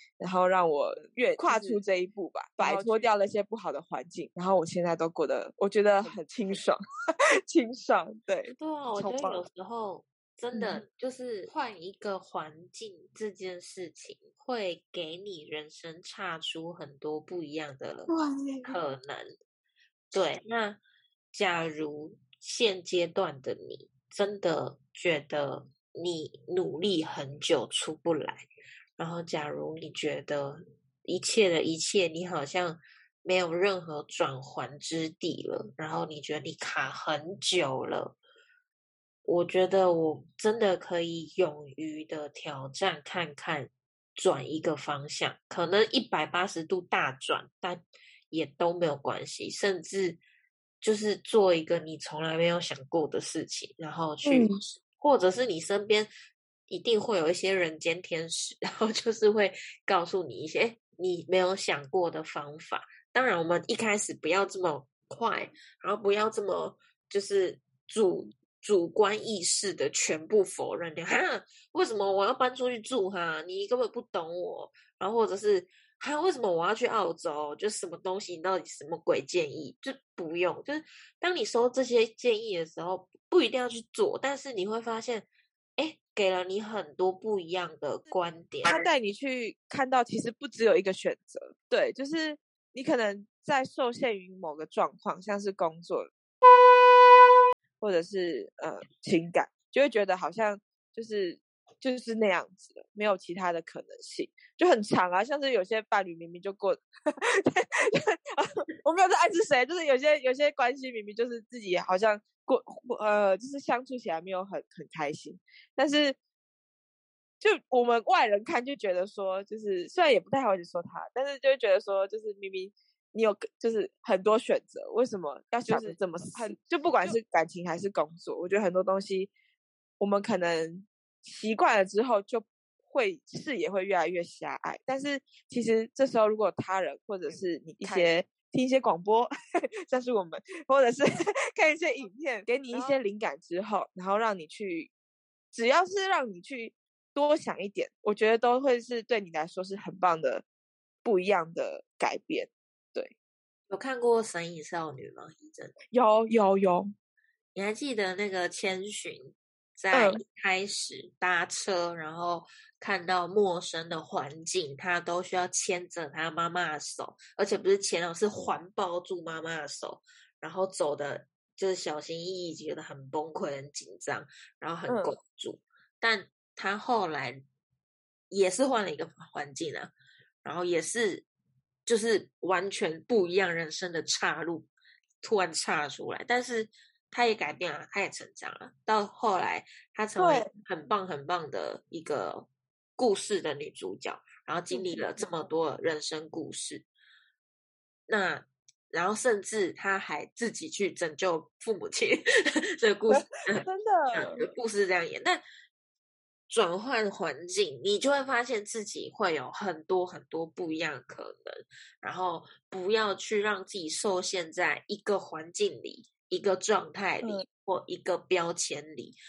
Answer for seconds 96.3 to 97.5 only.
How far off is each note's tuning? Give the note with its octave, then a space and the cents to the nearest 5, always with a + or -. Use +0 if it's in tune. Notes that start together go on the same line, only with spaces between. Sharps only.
B4 +10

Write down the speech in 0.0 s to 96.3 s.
然后让我越跨出这一步吧，摆脱掉那些不好的环境，然后我现在都过得我觉得很清爽，清爽。对，对啊，我觉得有时候真的就是换一个环境这件事情，会给你人生差出很多不一样的可能。对，那假如现阶段的你。真的觉得你努力很久出不来，然后假如你觉得一切的一切你好像没有任何转圜之地了，然后你觉得你卡很久了，我觉得我真的可以勇于的挑战看看转一个方向，可能一百八十度大转，但也都没有关系，甚至。就是做一个你从来没有想过的事情，然后去，或者是你身边一定会有一些人间天使， 然后就是会告诉你一些你没有想过的方法。当然，我们一开始不要这么快，然后不要这么就是主主观意识的全部否认掉。哈，为什么我要搬出去住？哈，你根本不懂我。然后或者是还有为什么我要去澳洲？就什么东西，你到底什么鬼建议？就不用。就是当你收这些建议的时候，不一定要去做，但是你会发现，哎，给了你很多不一样的观点。他带你去看到，其实不只有一个选择。对，就是你可能在受限于某个状况，像是工作